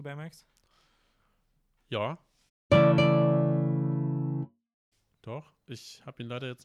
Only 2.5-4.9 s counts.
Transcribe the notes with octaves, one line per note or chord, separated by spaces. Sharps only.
C#3 E3 A3 E4 D5
D5